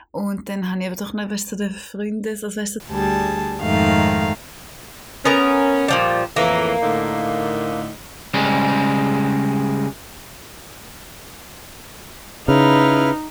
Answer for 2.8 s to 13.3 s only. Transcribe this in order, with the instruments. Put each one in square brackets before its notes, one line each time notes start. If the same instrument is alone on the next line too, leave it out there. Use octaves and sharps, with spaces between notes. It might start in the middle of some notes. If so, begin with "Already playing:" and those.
[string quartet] D2 G3 G#4 A5
F2 G#2 D#3 A3 F5
[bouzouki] B3 A#4 A#5 [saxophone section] C#4
[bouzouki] A#2 F3 G3
[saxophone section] F2 A2 E3 [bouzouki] A#3
[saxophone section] A2 D3 D#4
[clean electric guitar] C#3 G3 G#3 C4
[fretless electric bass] C#3 [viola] D#4 [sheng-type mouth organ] E4 B4 F6